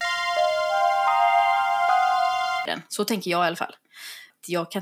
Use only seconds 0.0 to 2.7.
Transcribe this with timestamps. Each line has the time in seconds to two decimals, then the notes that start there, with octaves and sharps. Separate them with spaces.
0.01 F5 C6 A#6
0.37 D#5
0.70 G5
1.07 A#5 D#6
1.89 F#5 D#6 F#6